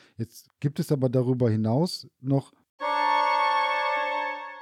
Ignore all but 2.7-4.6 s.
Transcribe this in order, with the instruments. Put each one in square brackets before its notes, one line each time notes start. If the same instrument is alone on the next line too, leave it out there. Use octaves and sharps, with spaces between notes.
[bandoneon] D4 [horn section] C5 C#5 A5 [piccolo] A#5 [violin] C#6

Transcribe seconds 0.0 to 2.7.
Jetzt gibt es aber darüber hinaus noch